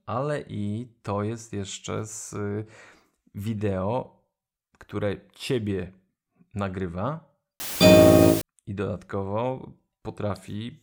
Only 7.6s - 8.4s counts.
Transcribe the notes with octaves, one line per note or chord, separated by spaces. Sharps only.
A1 F#2 A3 C4 D#4 D#5 D6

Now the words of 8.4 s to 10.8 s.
i dodatkowo potrafi